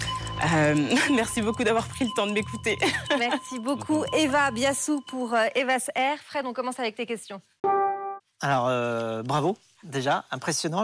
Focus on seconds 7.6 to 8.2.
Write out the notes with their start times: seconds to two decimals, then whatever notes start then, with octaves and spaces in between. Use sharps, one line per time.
7.64 G4